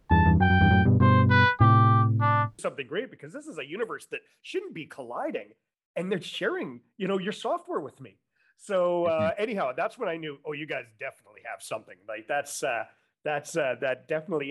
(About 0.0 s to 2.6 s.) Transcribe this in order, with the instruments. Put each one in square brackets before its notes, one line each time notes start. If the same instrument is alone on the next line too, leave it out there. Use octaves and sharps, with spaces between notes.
[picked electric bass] E2 G2 [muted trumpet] A5
[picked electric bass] E2 G2
[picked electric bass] F#2 [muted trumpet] G5
[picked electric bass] F#2
E2 G2
F#2 A2
G2 B2
[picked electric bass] G2 B2 [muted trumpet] C5
[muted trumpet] B4
[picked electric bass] A2 C3 [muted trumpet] G4
[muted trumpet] D4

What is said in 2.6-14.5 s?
something great because this is a universe that shouldn't be colliding, and they're sharing, you know, your software with me." So uh, mm-hmm. anyhow, that's when I knew, oh, you guys definitely have something. Like that's uh, that's uh, that definitely